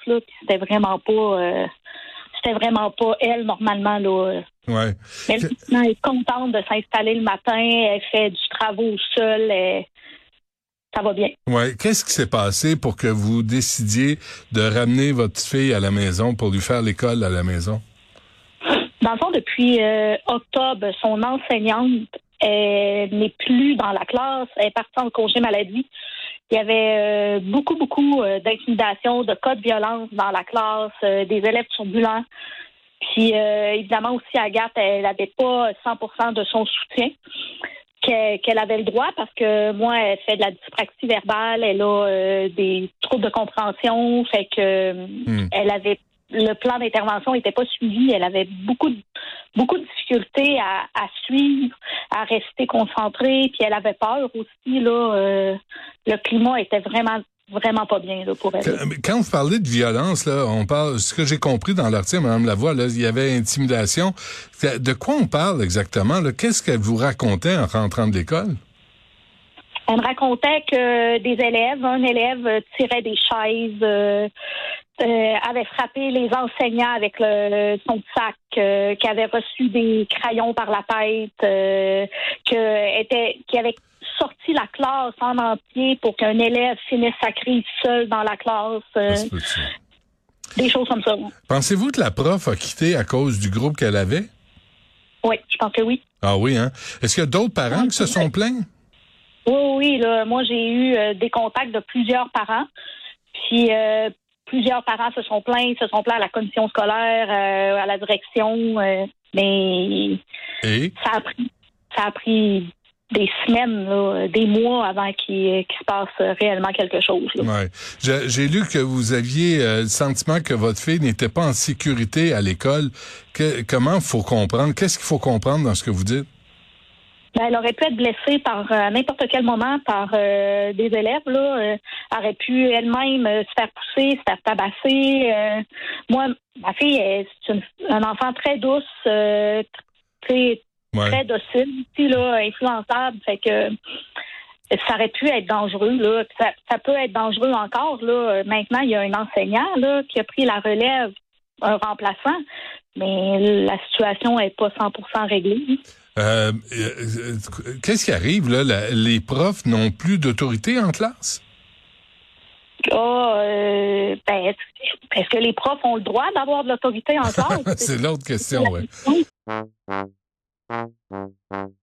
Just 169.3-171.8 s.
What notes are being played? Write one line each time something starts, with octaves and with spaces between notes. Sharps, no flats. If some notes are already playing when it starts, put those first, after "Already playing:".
A2
G2
A#2
G2
G2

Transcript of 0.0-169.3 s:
Là, c'était vraiment pas euh, c'était vraiment pas elle normalement là. Ouais. Mais maintenant, elle est contente de s'installer le matin. Elle fait du travail seule. Elle- Ça va bien. Ouais. Qu'est-ce qui s'est passé pour que vous décidiez de ramener votre fille à la maison pour lui faire l'école à la maison? Dans le fond, depuis euh, octobre, son enseignante elle n'est plus dans la classe. Elle est partie en congé maladie. Il y avait euh, beaucoup, beaucoup euh, d'intimidation, de cas de violence dans la classe, euh, des élèves turbulents. Puis, euh, évidemment, aussi, Agathe, elle n'avait pas 100% de son soutien qu'elle avait le droit parce que moi, elle fait de la dyspraxie verbale, elle a euh, des troubles de compréhension, fait que Hmm. elle avait le plan d'intervention n'était pas suivi. Elle avait beaucoup de, beaucoup de difficultés à, à suivre, à rester concentrée, puis elle avait peur aussi. Là, euh, le climat était vraiment vraiment pas bien là, pour elle. Quand, vous parlez de violence, là, on parle, ce que j'ai compris dans l'article, Madame Lavoie, là, il y avait intimidation. De quoi on parle exactement? Qu'est-ce qu'elle vous racontait en rentrant de l'école? Elle me racontait que des élèves, un élève tirait des chaises, euh, euh, avait frappé les enseignants avec le, son sac, euh, qui avait reçu des crayons par la tête, euh, que était, qui avait sorti la classe en entier pour qu'un élève finisse sa crise seul dans la classe, des choses comme ça. Pensez-vous que la prof a quitté à cause du groupe qu'elle avait? Oui, je pense que oui. Ah oui, hein? Est-ce qu'il y a d'autres parents qui se sont plaints? Oui, oui, là, moi j'ai eu des contacts de plusieurs parents. Puis euh, plusieurs parents se sont plaints, se sont plaints à la commission scolaire, euh, à la direction, euh, mais Et? ça a pris ça a pris des semaines, là, des mois avant qu'il qu'il se passe réellement quelque chose. Ouais. J'ai lu que vous aviez euh, le sentiment que votre fille n'était pas en sécurité à l'école. Comment faut comprendre? Qu'est-ce qu'il faut comprendre dans ce que vous dites? Ben, elle aurait pu être blessée par euh, à n'importe quel moment par euh, des élèves. Là, Euh, elle aurait pu elle-même euh, se faire pousser, se faire tabasser. Euh, moi, ma fille, c'est une, un enfant très douce, euh, très, Ouais. très docile, là, influençable. Fait que ça aurait pu être dangereux. Là. Ça, ça peut être dangereux encore. Là. Maintenant, il y a un enseignant là, qui a pris la relève, un remplaçant, mais la situation n'est pas 100 réglée. Euh, euh, Qu'est-ce qui arrive là? La- les profs n'ont plus d'autorité en classe? Ah, euh, ben, est-ce- que les profs ont le droit d'avoir de l'autorité en classe? C'est l'autre question. Oui.